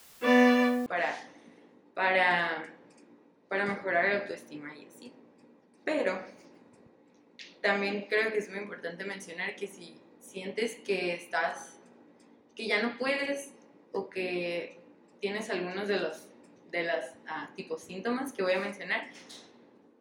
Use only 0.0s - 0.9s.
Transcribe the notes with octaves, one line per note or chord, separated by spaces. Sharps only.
B3 D5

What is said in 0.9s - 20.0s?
Para, para, para mejorar la autoestima y así. Pero también creo que es muy importante mencionar que si sientes que estás, que ya no puedes o que tienes algunos de los de los ah, tipos síntomas que voy a mencionar,